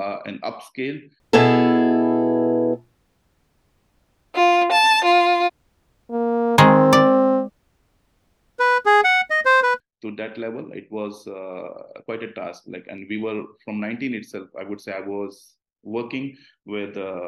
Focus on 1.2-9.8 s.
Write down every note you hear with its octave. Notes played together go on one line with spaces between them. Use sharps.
B2 B3 E4 G#4 A4
F4
A5
F4
A#3
D#3 G#3 C4
D5
B4
G#4
F#5
D#5
C5
B4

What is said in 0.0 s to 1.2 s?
and upscale